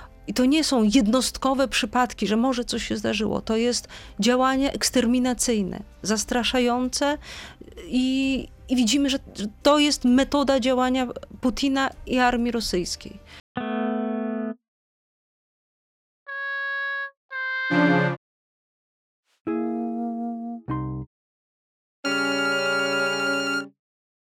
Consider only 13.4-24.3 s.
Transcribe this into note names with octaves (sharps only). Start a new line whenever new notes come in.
A3 B3
C#5
C5
C#3 F3 D4
A#3 E4 G#4
C2 D#4 C6
C#3 G3 C#4 F6